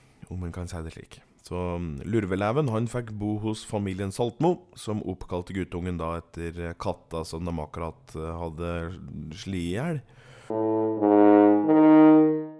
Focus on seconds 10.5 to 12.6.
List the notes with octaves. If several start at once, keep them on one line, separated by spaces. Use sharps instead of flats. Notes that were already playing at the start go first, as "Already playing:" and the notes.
Already playing: A2
G#2
D#3